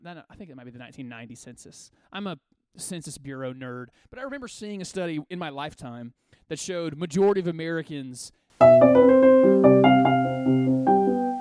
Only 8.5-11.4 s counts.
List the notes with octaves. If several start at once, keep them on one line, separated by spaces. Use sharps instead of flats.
B2 E5
C4 D5
B4
C4
C5
C4 C5
G3
C3 D5
C3 F5
C3 F5
C4
C3
C4
G3 G5
B3